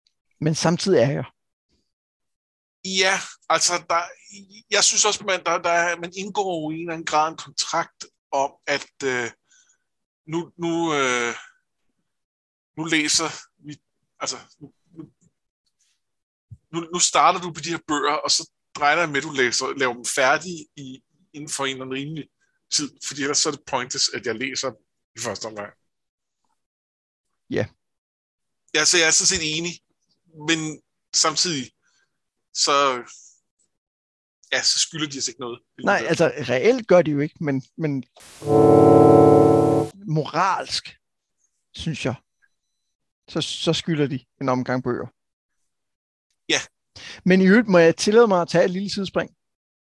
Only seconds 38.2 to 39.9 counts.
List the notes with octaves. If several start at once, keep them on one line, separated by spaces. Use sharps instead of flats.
F#2 A2 D3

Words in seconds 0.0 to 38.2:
Men samtidig er jeg. Ja, altså, der, jeg synes også, man, der, der, man indgår i en eller anden grad en kontrakt om, at øh, nu, nu, øh, nu læser vi, altså, nu, nu, nu, nu starter du på de her bøger, og så regner jeg med, at du læser, laver dem færdige i, inden for en eller anden rimelig tid, fordi ellers så er det pointless, at jeg læser i første omgang. Ja. Ja, så jeg er sådan set enig, men samtidig, så ja, så skylder de os ikke noget. Nej, altså reelt gør de jo ikke, men, men